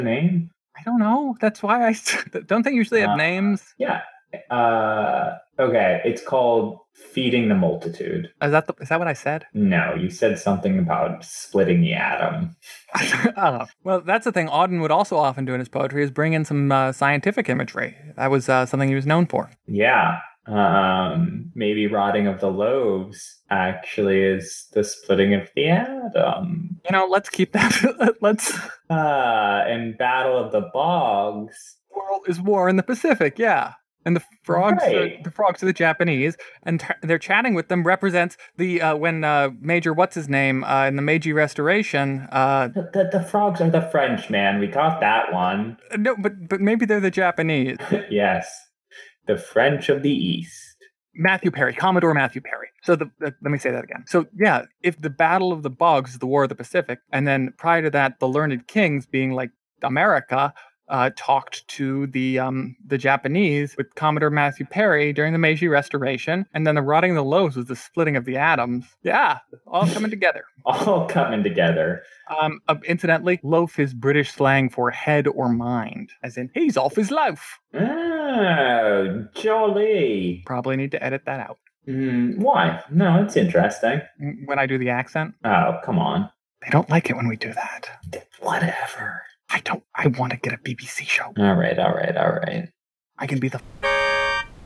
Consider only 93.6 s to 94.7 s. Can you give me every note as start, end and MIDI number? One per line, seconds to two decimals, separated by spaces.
93.83 94.33 56
93.83 94.33 73
93.83 94.40 82
93.83 94.40 86
93.83 94.40 91